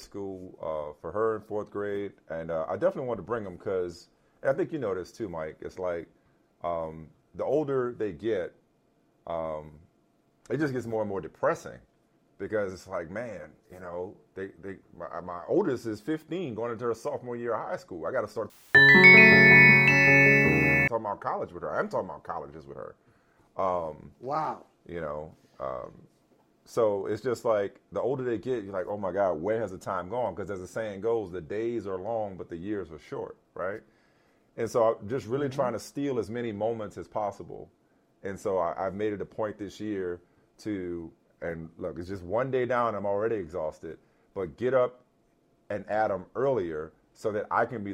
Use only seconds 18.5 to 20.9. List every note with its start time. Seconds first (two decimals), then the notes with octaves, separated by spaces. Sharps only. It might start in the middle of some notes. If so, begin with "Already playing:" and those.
18.75 C#3 A6
18.89 B6
18.94 F#3
19.04 C#7
19.13 A3 D#7
19.32 C#3
19.51 C#3
19.69 F#3
19.88 C#4 E7
20.07 C#3
20.26 G#3
20.44 D#2
20.63 C#4